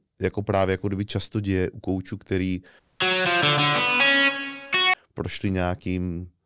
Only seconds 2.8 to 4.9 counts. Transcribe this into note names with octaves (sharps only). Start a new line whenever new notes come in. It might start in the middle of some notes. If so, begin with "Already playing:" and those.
F#3
F3
D3
D3
B3
C#4
F#4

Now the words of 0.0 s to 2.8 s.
jako právě jako kdyby často děje u koučů, který